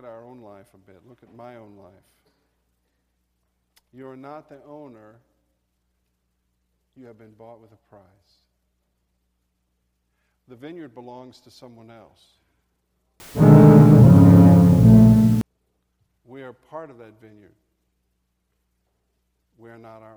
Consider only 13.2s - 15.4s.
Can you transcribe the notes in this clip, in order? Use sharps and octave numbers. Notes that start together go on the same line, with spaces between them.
B2 D3 D#3 G#3 A3
F2 G#2 C#3 F3
A#1 A3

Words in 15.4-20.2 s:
We are part of that vineyard. We are not our